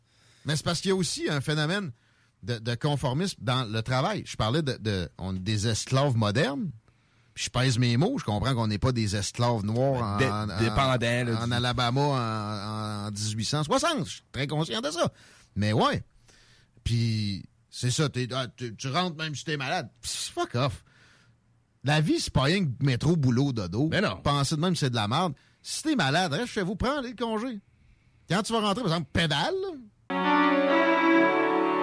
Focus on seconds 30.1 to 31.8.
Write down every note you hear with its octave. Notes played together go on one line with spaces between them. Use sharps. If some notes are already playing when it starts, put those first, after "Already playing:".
Already playing: F#3 C#4
D4
E4
D3 F#3 C#4